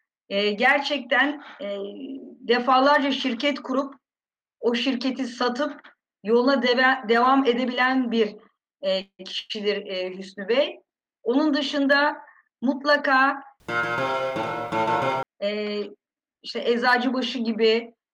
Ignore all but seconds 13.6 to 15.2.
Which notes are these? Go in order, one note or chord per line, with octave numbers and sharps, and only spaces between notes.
A#2
A#2
C3
A2
A#2
A2
A#2
C3